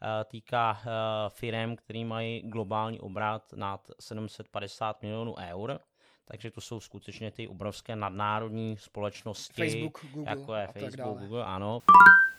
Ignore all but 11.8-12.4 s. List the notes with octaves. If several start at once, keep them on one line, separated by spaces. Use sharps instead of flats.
D6
B5
F6
G6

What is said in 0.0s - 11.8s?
týká firm, který mají globální obrat nad 750 milionů eur takže to jsou skutečně ty obrovské nadnárodní společnosti, Facebook, Google, jako je Facebook, Google, ano,